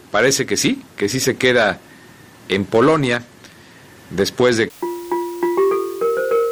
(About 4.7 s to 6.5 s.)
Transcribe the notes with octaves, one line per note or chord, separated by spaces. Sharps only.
F4
F4
F4
G4
A4
A#4
C5
A#4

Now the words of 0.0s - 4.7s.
parece que sí, que sí se queda en Polonia después de